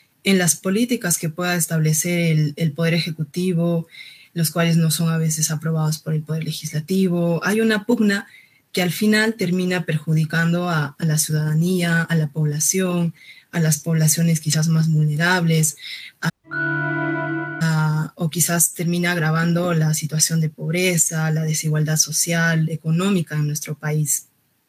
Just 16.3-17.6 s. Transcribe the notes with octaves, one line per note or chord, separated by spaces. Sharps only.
D3 E4 F4 F6 F#6